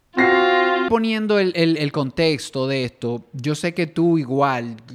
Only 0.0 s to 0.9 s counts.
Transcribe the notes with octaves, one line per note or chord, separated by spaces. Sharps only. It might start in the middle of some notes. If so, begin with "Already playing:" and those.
C4 F4 F#4 A#6 C7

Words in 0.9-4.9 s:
poniendo el, contexto de esto, yo sé que tú igual,